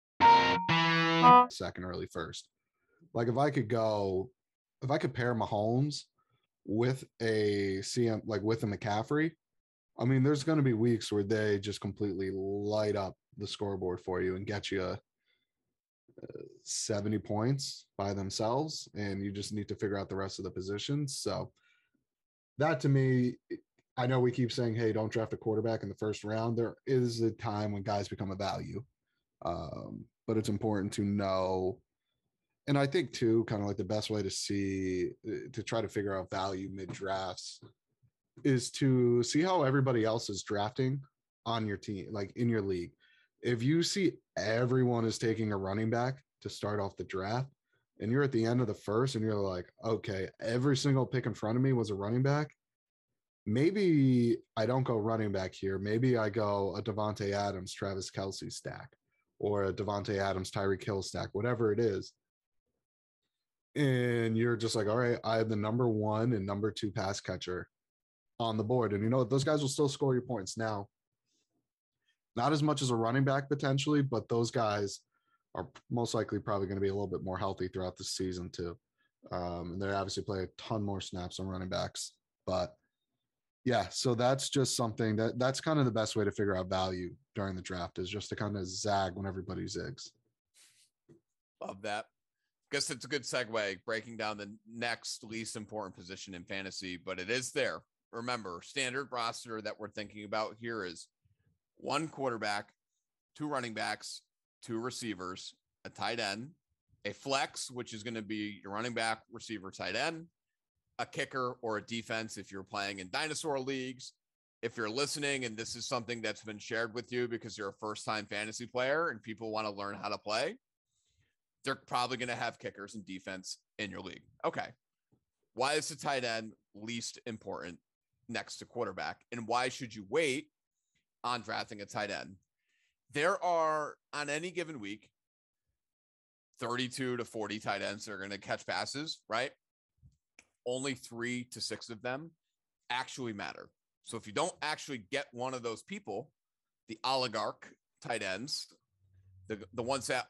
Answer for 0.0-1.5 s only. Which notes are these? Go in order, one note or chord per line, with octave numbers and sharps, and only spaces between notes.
F2 A#4 A#5
E3
B3 D5 F5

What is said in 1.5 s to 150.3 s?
second, early first. Like if I could go, if I could pair Mahomes with a CM, like with a McCaffrey, I mean, there's going to be weeks where they just completely light up the scoreboard for you and get you 70 points by themselves and you just need to figure out the rest of the positions so that to me i know we keep saying hey don't draft a quarterback in the first round. There is a time when guys become a value um, but it's important to know and i think too kind of like the best way to see to try to figure out value mid drafts is to see how everybody else is drafting on your team like in your league if you see everyone is taking a running back to start off the draft, and you're at the end of the first and you're like, okay, every single pick in front of me was a running back. Maybe I don't go running back here. Maybe I go a Davante Adams, Travis Kelce stack, or a Davante Adams, Tyreek Hill stack, whatever it is. And you're just like, all right, I have the number one and number two pass catcher on the board. And you know, those guys will still score your points now. Not as much as a running back potentially, but those guys are most likely probably going to be a little bit more healthy throughout the season too. Um, and they obviously play a ton more snaps on running backs. But yeah, so that's just something that that's kind of the best way to figure out value during the draft is just to kind of zag when everybody zigs. Love that. Guess it's a good segue breaking down the next least important position in fantasy, but it is there. Remember, standard roster that we're thinking about here is one quarterback, two running backs, two receivers, a tight end, a flex, which is going to be your running back, receiver, tight end, a kicker, or a defense if you're playing in dinosaur leagues. If you're listening and this is something that's been shared with you because you're a first time fantasy player and people want to learn how to play, they're probably going to have kickers and defense in your league. Okay. Why is the tight end least important next to quarterback? And why should you wait on drafting a tight end? There are on any given week 32 to 40 tight ends that are going to catch passes, right? Only three to six of them actually matter. So if you don't actually get one of those people, the oligarch tight ends the, the ones that